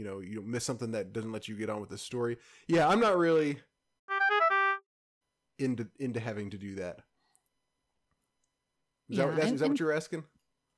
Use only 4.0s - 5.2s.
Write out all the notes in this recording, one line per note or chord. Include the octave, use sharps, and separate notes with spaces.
G4
G5
G#4
E5
G4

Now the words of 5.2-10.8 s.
into into having to do that. Is Yeah, that, that's, is that and- what you're asking?